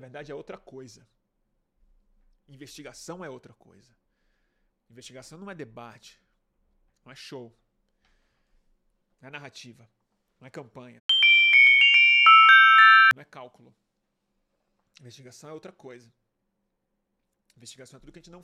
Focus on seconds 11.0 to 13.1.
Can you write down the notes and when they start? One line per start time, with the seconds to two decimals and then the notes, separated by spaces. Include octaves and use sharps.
11.09 G7
11.23 D7
11.53 C#7
11.67 G7
11.81 F7
11.94 D7
12.26 E6
12.49 G6
12.78 A6